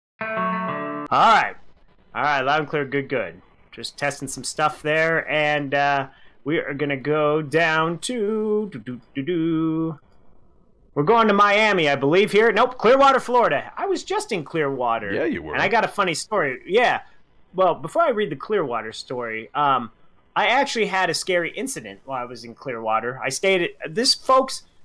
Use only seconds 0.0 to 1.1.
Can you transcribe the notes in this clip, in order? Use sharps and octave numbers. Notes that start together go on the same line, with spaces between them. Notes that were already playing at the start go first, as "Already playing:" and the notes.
A3
F#3
A3
D3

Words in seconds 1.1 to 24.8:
All right. All right, loud and clear. Good, good. Just testing some stuff there, and uh, we are going to go down to. Do, do, do, do. We're going to Miami, I believe, here. Nope, Clearwater, Florida. I was just in Clearwater. Yeah, you were. And I got a funny story. Yeah. Well, before I read the Clearwater story, um, I actually had a scary incident while I was in Clearwater. I stayed at this, folks.